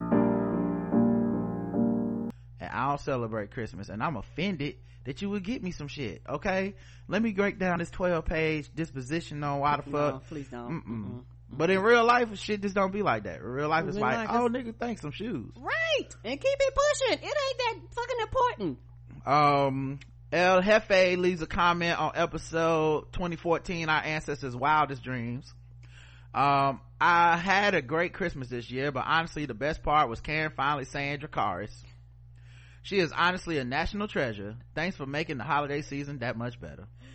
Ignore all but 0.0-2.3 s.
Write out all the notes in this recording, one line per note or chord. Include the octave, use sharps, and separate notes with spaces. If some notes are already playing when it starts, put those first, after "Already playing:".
Already playing: A#1
A#2 G3 A#3 D4
A#1
A#2 G3 A#3 D4
A#1
A#2 G3 A#3 D4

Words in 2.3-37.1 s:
and I don't celebrate Christmas and I'm offended that you would get me some shit. Okay. Let me break down this 12 page disposition on why the No, fuck. please don't. Mm-mm. But in real life, shit just don't be like that. In real life, it's like, life, oh nigga, thanks, some shoes. Right. And keep it pushing. It ain't that fucking important. Um, El Jefe leaves a comment on episode 2014, Our Ancestors' Wildest Dreams. Um, I had a great Christmas this year, but honestly, the best part was Karen finally saying Dracarys. She is honestly a national treasure. Thanks for making the holiday season that much better.